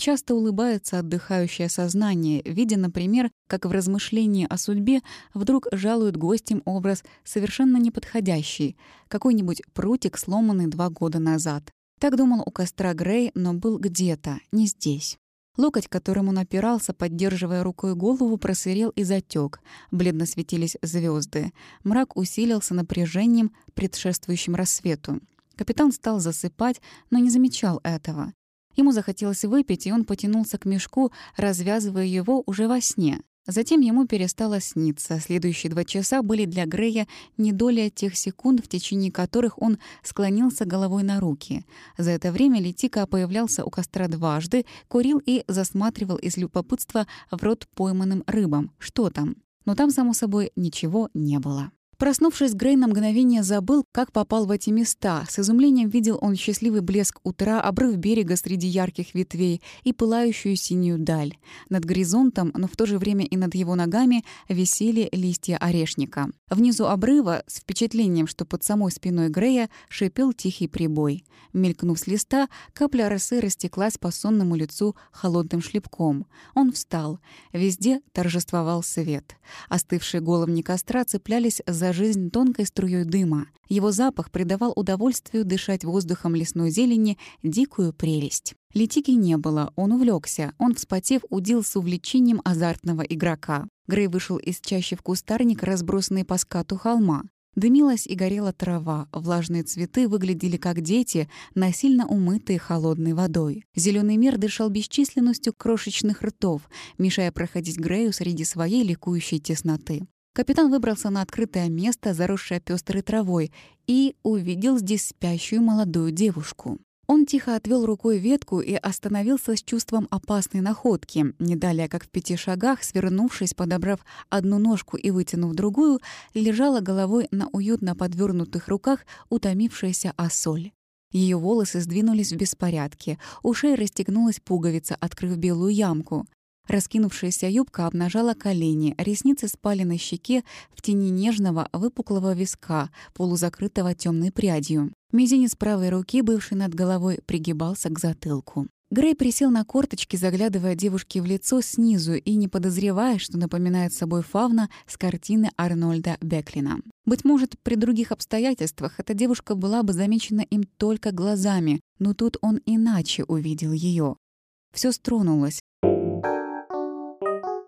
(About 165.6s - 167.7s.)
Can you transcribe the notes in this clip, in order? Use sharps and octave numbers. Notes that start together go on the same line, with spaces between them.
G2 E3 F3 G3 A3
D4 F#4 A4 A#4 G5 G#5
D4 F#4
G3 D#5
F#4 G#4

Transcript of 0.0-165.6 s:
часто улыбается отдыхающее сознание, видя, например, как в размышлении о судьбе вдруг жалует гостям образ совершенно неподходящий, какой-нибудь прутик, сломанный два года назад. Так думал у костра Грей, но был где-то, не здесь. Локоть, которым он опирался, поддерживая рукой голову, просырел и затек. Бледно светились звезды. Мрак усилился напряжением, предшествующим рассвету. Капитан стал засыпать, но не замечал этого. Ему захотелось выпить, и он потянулся к мешку, развязывая его уже во сне. Затем ему перестало сниться. Следующие два часа были для Грея не доля тех секунд, в течение которых он склонился головой на руки. За это время Летика появлялся у костра дважды, курил и засматривал из любопытства в рот пойманным рыбам. Что там? Но там, само собой, ничего не было. Проснувшись, Грей на мгновение забыл, как попал в эти места. С изумлением видел он счастливый блеск утра, обрыв берега среди ярких ветвей и пылающую синюю даль. Над горизонтом, но в то же время и над его ногами, висели листья орешника. Внизу обрыва, с впечатлением, что под самой спиной Грея, шипел тихий прибой. Мелькнув с листа, капля росы растеклась по сонному лицу холодным шлепком. Он встал. Везде торжествовал свет. Остывшие головни костра цеплялись за за жизнь тонкой струей дыма. Его запах придавал удовольствию дышать воздухом лесной зелени дикую прелесть. Летики не было, он увлекся. Он, вспотев, удил с увлечением азартного игрока. Грей вышел из чащи в кустарник, разбросанный по скату холма. Дымилась и горела трава, влажные цветы выглядели как дети, насильно умытые холодной водой. Зеленый мир дышал бесчисленностью крошечных ртов, мешая проходить Грею среди своей ликующей тесноты. Капитан выбрался на открытое место, заросшее пестрой травой, и увидел здесь спящую молодую девушку. Он тихо отвел рукой ветку и остановился с чувством опасной находки. Не далее, как в пяти шагах, свернувшись, подобрав одну ножку и вытянув другую, лежала головой на уютно подвернутых руках утомившаяся осоль. Ее волосы сдвинулись в беспорядке, у шеи расстегнулась пуговица, открыв белую ямку. Раскинувшаяся юбка обнажала колени, ресницы спали на щеке в тени нежного выпуклого виска, полузакрытого темной прядью. Мизинец правой руки, бывший над головой, пригибался к затылку. Грей присел на корточки, заглядывая девушке в лицо снизу и не подозревая, что напоминает собой фавна с картины Арнольда Беклина. Быть может, при других обстоятельствах эта девушка была бы замечена им только глазами, но тут он иначе увидел ее. Все стронулось,